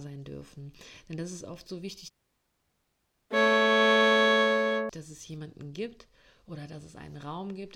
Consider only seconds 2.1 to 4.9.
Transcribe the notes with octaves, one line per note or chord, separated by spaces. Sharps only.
A3 C#5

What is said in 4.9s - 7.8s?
dass es jemanden gibt oder dass es einen Raum gibt,